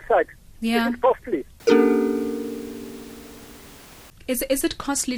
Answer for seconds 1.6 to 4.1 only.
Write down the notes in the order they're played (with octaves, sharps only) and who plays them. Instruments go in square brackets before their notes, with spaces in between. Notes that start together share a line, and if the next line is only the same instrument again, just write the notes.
[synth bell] A#3 C#4 D4 G4 A4 A#4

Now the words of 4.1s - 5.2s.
Is is it costly,